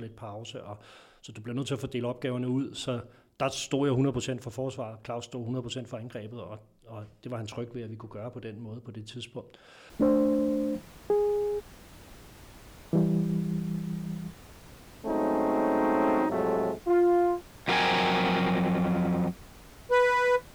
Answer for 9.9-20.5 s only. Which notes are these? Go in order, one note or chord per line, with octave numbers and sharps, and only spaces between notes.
A3 D4 C5
G#4
E3 G3
F#3 G#3 A3 C4 C#4 D#4
F2 A2 C3 F#3 G#3 A3
F4
F2 F#3 A#4 C5 G5 G#5
B4